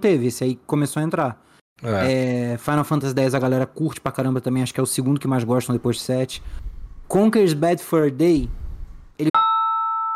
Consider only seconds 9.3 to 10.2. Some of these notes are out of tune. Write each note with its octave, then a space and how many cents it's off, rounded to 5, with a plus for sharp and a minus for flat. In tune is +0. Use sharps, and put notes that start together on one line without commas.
A5 +40 E6 +0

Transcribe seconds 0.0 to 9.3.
teve, esse aí começou a entrar. É. É, Final Fantasy X a galera curte pra caramba também, acho que é o segundo que mais gostam depois de 7. Conker's Bad for a Day, ele